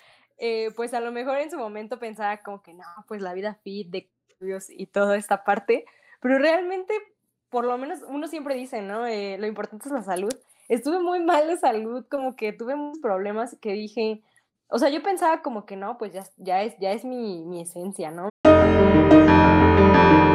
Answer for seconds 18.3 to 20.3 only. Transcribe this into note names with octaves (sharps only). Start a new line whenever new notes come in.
F1 D#4 D#5
F1
G3
D#3
D#3 D#4 D#5
F2
F1
F1
G3
F2
D#3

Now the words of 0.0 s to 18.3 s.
Eh, pues a lo mejor en su momento pensaba como que no, pues la vida fit de cambios y toda esta parte, pero realmente, por lo menos uno siempre dice, ¿no? Eh, lo importante es la salud. Estuve muy mal de salud, como que tuve muchos problemas que dije, o sea, yo pensaba como que no, pues ya, ya es, ya es mi, mi esencia, ¿no?